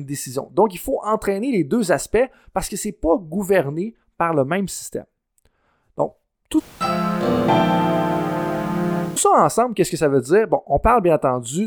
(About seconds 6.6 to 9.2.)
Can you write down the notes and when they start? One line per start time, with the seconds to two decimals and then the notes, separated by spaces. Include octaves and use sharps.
6.81 F3 G#3 E5 G5 E6
7.21 A#1 E2
7.48 D#3 E5 G5 A5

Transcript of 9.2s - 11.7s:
ça ensemble, qu'est-ce que ça veut dire? Bon, on parle bien entendu